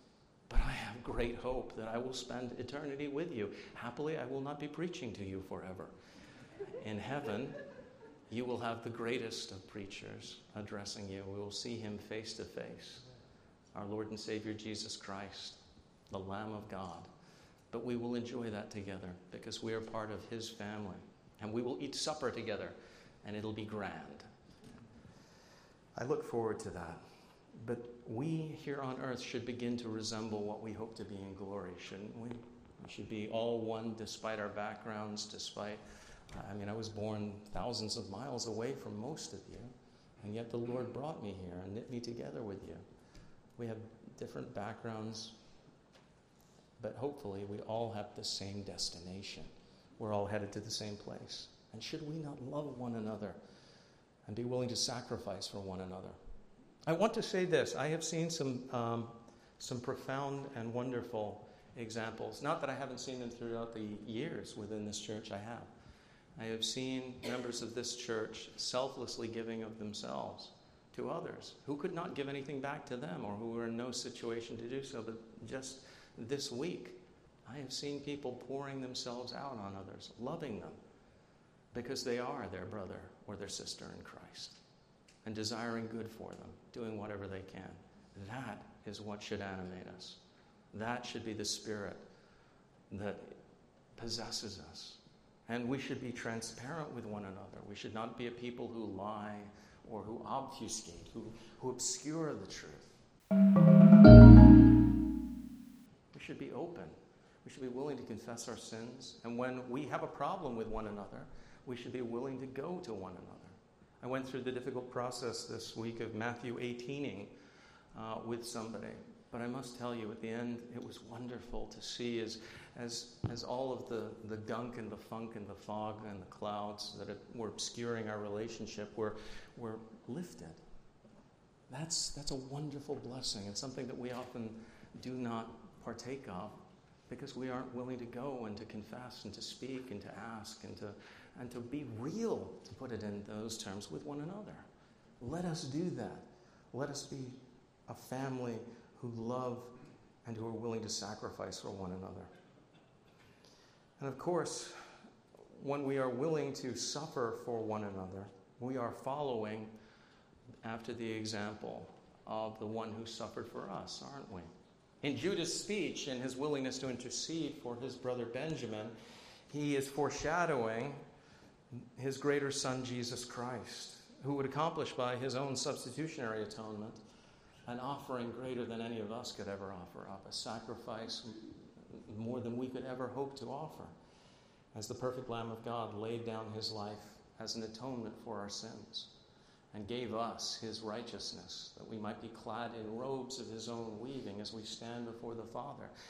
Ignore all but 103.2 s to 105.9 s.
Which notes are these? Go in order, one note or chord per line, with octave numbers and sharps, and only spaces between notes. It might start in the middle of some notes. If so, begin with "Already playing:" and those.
G3
E3
G3
G#3
G#3
A#1 A#2 G#3 A#3 D#4
C#4
B3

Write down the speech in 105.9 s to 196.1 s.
We should be open. We should be willing to confess our sins. And when we have a problem with one another, we should be willing to go to one another. I went through the difficult process this week of Matthew 18ing uh, with somebody. But I must tell you, at the end, it was wonderful to see as, as, as all of the, the gunk and the funk and the fog and the clouds that were obscuring our relationship were, were lifted. That's, that's a wonderful blessing and something that we often do not partake of because we aren't willing to go and to confess and to speak and to ask and to, and to be real, to put it in those terms, with one another. Let us do that. Let us be a family who love and who are willing to sacrifice for one another. And of course, when we are willing to suffer for one another, we are following after the example of the one who suffered for us, aren't we? In Judah's speech and his willingness to intercede for his brother Benjamin, he is foreshadowing his greater son, Jesus Christ, who would accomplish by his own substitutionary atonement an offering greater than any of us could ever offer up, a sacrifice more than we could ever hope to offer. As the perfect Lamb of God laid down his life as an atonement for our sins and gave us his righteousness, that we might be clad in robes of his own weaving as we stand before the Father.